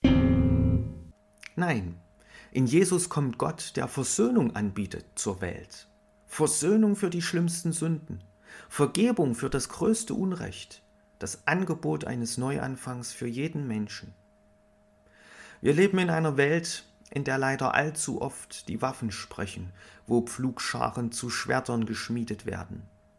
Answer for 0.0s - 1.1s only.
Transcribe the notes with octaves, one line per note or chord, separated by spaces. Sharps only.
D1 E2 C4